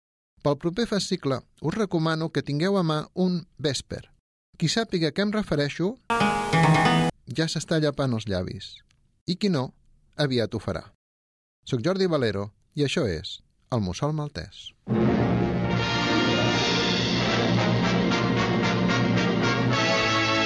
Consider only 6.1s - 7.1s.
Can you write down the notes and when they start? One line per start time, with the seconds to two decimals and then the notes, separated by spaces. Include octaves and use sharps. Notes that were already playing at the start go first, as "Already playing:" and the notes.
Already playing: A#3
6.20 G#3
6.53 E3
6.63 D#3
6.74 E3
6.85 B3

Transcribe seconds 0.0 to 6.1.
Pel proper fascicle us recomano que tingueu a mà un Vesper. Qui sàpiga a què em refereixo